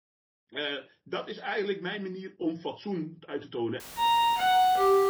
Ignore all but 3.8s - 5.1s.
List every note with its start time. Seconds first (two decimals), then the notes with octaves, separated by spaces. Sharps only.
3.97 A#5
4.38 F#5
4.77 G4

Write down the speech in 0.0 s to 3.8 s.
Uh, dat is eigenlijk mijn manier om fatsoen uit te tonen.